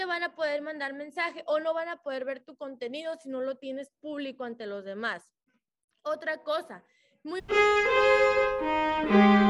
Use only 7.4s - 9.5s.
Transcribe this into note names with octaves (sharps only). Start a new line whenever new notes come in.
G#4
G#4 C5
D#4
G#3 G4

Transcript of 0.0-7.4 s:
van a poder mandar mensaje o no van a poder ver tu contenido si no lo tienes público ante los demás. Otra cosa, muy